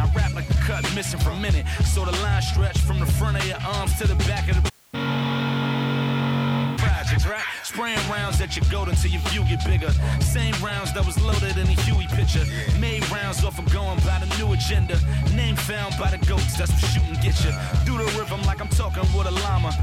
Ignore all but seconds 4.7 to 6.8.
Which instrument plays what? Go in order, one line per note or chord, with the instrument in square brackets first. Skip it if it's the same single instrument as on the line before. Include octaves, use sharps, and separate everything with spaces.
[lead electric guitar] C#3 A#3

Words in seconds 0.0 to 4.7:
I rap like the cut missing for a minute. So the line stretch from the front of your arms to the back of the